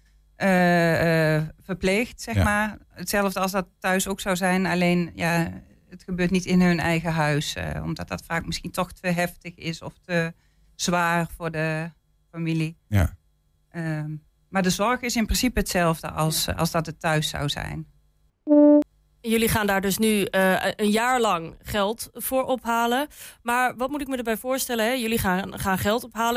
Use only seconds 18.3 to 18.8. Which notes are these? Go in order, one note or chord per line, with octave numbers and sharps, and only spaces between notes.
D4